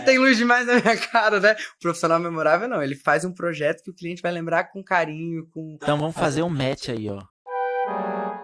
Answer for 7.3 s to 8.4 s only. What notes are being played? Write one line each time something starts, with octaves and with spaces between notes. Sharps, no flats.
B4 G5
F#3 G3 A3 A#3 G#4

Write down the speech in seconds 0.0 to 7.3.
tem luz demais na minha cara, né? O profissional memorável não. Ele faz um projeto que o cliente vai lembrar com carinho, com. Então vamos fazer um match aí, ó.